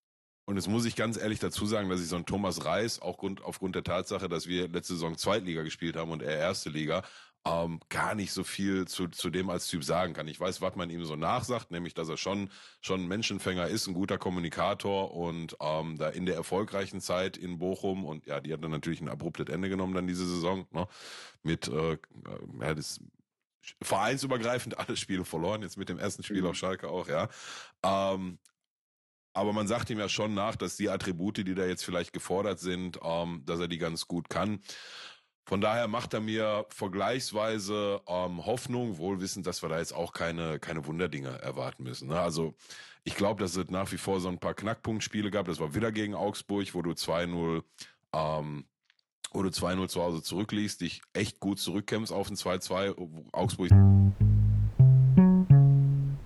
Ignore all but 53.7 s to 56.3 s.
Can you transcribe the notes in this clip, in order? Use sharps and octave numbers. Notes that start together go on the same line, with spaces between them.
G2
G#1
C3
F#3
C#3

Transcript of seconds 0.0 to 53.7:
und jetzt muss ich ganz ehrlich dazu sagen, dass ich so einen Thomas Reis, auch Grund, aufgrund der Tatsache, dass wir letzte Saison Zweitliga gespielt haben und er erste Liga, ähm, gar nicht so viel zu, zu dem als Typ sagen kann. Ich weiß, was man ihm so nachsagt, nämlich, dass er schon, schon ein Menschenfänger ist, ein guter Kommunikator und ähm, da in der erfolgreichen Zeit in Bochum und ja, die hat dann natürlich ein abruptes Ende genommen dann diese Saison, ne? Mit äh, ja, das vereinsübergreifend alle Spiele verloren, jetzt mit dem ersten Spiel mhm. auf Schalke auch, ja. Ähm, aber man sagt ihm ja schon nach, dass die Attribute, die da jetzt vielleicht gefordert sind, ähm, dass er die ganz gut kann. Von daher macht er mir vergleichsweise ähm, Hoffnung, wohl wissend, dass wir da jetzt auch keine, keine Wunderdinge erwarten müssen. Ne? Also ich glaube, dass es nach wie vor so ein paar Knackpunktspiele gab. Das war wieder gegen Augsburg, wo du 2-0 ähm, wo du 2-0 zu Hause zurückliegst, dich echt gut zurückkämpfst auf ein 2-2, wo Augsburg